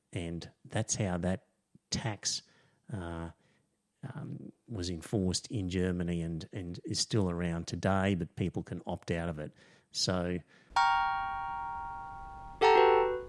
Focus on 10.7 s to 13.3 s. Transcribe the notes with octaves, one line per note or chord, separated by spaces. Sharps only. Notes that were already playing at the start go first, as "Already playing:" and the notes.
G5 A#5 C#6 F6
G4 A4 F#5 G5 A5 A#5
F#4 B4